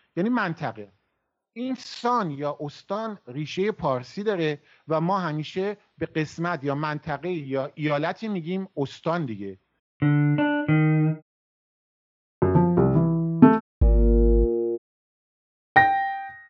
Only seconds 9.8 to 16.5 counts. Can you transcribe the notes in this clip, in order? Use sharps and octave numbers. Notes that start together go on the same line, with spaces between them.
D3
D4
D#3
F#2
F3
C2
E3
A3
G#1 A#2
G5 A#6